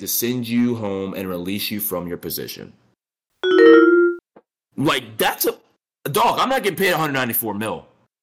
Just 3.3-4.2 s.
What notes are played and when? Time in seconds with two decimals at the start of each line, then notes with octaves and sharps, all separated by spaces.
3.44 F#4
3.51 E4
3.58 A#4
3.66 E4
3.73 F4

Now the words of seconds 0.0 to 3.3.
to send you home and release you from your position.